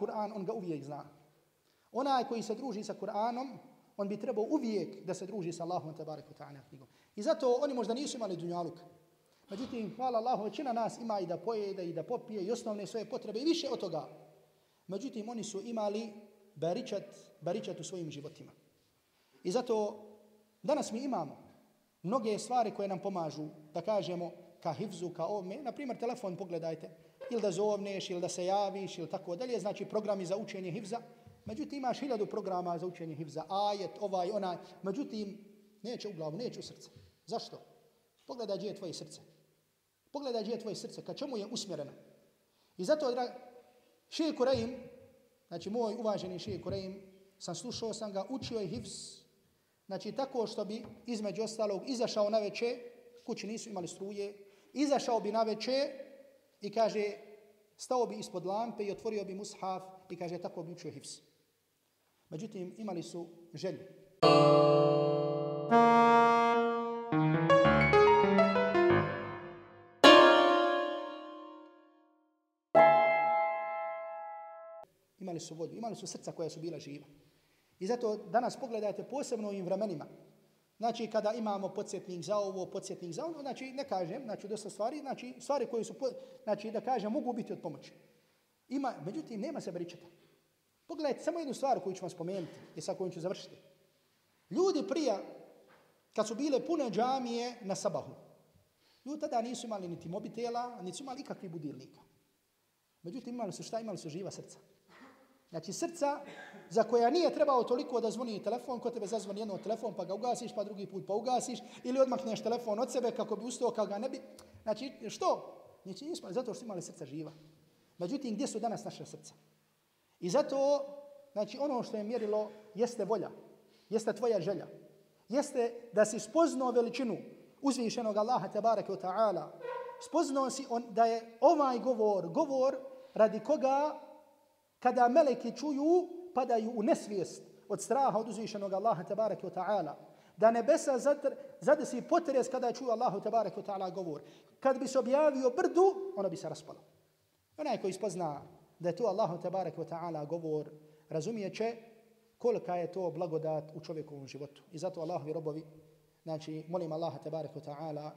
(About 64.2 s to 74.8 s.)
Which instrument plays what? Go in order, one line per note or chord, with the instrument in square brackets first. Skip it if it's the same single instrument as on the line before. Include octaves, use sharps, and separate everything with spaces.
[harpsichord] D3 E3
[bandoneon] A#3
[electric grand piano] D#3
E3
C#5
D2
C#7
G#4
A#5
G3
E5
B4
F4
G#1
[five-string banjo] D#4 F4 C#5 D5
[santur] E5 G#5 A5 C6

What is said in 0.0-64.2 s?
Kur'an, on ga uvijek zna. Onaj koji se druži sa Kur'anom, on bi trebao uvijek da se druži sa Allahom tabaraka ta'ala knjigom. I zato oni možda nisu imali dunjaluka. Međutim, hvala Allahu, većina nas ima i da pojede i da popije i osnovne svoje potrebe i više od toga. Međutim, oni su imali baričat, baričat u svojim životima. I zato danas mi imamo mnoge stvari koje nam pomažu da kažemo ka hivzu, ka ovome, na primjer telefon pogledajte, ili da zovneš, ili da se javiš, ili tako dalje, znači programi za učenje hivza. Međutim, imaš hiljadu programa za učenje hivza, ajet, ovaj, onaj, međutim, neće u glavu, neće u srce. Zašto? Pogledaj gdje je tvoje srce. Pogledaj gdje je tvoje srce, ka čemu je usmjereno. I zato, drag, Šeji Kureyim, znači moj uvaženi Šeji Kureyim, sam slušao sam ga, učio je hivz, Znači, tako što bi između ostalog izašao na veče, kući nisu imali struje, izašao bi na veče i kaže, Stao bi ispod lampe i otvorio bi mushaf i kaže tako bi učio hifs. Međutim, imali su želju,